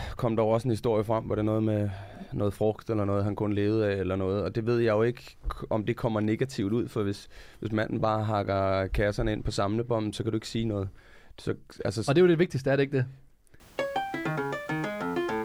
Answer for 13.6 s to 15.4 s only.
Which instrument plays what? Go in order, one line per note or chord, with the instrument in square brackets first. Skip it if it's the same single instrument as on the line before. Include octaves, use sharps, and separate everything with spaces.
[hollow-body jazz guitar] C#5
G5
E4
D#3
C#3
D5
D#3
G#3
F2
F4
A2